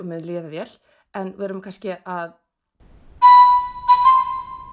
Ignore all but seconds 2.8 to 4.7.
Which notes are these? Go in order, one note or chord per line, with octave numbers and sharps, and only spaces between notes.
B5
B5
C6